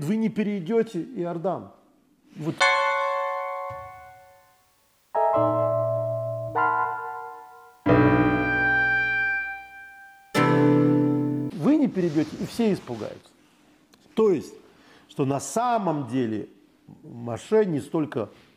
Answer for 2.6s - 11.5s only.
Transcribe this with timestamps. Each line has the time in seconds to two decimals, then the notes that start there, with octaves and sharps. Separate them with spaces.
2.61 C#5 F#5 A5 C6 C#6
5.15 A4 D#5 E5 G#5 A#5
5.33 A#2 D#4 D5 E5 C6
6.55 A#4 F#5 A5 B5 C6 F6
7.86 B1 G2 G5
10.35 C3 E3 A3 B3 D4 A4